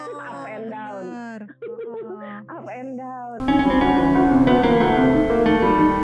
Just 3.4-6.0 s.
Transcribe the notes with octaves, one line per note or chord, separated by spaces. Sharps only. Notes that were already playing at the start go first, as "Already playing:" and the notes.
Already playing: C4
D#3 C#4
C#4
G3
C4
D2 C#4
E3
D2
C3
D2 B3
E3 A#3
D2 A3
C3
D#3
A#3
D#3 A3
G3
D#3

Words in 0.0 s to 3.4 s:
up and down. Oh, up and down.